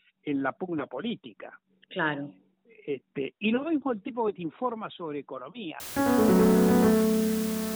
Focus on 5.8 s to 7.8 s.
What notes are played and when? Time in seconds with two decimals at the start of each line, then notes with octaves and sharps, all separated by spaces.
5.96 C#4
6.06 B3
6.18 A3
6.28 F#3
6.39 A3
6.54 B3
6.68 B3
6.83 A3